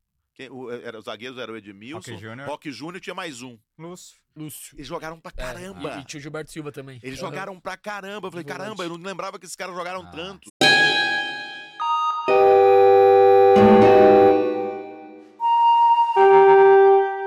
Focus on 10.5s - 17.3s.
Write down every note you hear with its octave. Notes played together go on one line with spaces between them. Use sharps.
G5 G#5
A#5 D#6
G4 B4 D#5 G5
A2 G#3
D#4 F#4
A#5
G4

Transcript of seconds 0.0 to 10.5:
Quem, o, era, os zagueiros eram o Edmilson. Roque Júnior. Roque Júnior tinha mais um. Lúcio. Lúcio. Eles jogaram pra É, caramba. e, e tinha o Gilberto Silva também. Eles Aham. jogaram pra caramba. Eu falei, Volante. caramba, eu não lembrava que esses caras jogaram Ah, tanto.